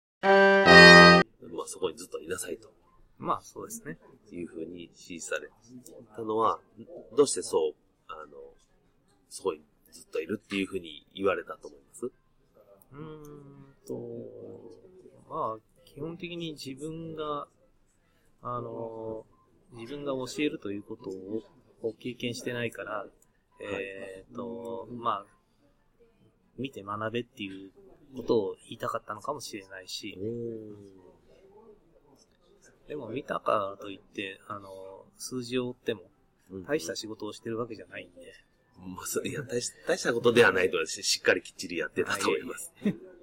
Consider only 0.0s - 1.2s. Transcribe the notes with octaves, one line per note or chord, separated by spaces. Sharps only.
G3
F2 G4 D#5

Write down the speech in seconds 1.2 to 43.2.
まあそこにずっといなさいとまあ、そうですね。いうふうに指示されたのは、どうしてそう、あの、そこにずっといるっていうふうに言われたと思います？うーんと、まあ、基本的に自分が、あの、自分が教えるということをを経験してないから、えっ、と、まあ、見て学べっていうことを言いたかったのかもしれないし、でも見たからといって、あの、数字を追っても、うん。大した仕事をしてるわけじゃないんで、まあ、そいや大し、大したことではないとし、しっかりきっちりやってたと思います。